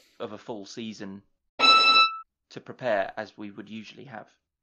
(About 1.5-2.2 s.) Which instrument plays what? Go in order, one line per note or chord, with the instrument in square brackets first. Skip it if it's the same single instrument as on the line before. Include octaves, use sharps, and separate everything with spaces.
[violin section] E6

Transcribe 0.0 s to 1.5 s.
of a full season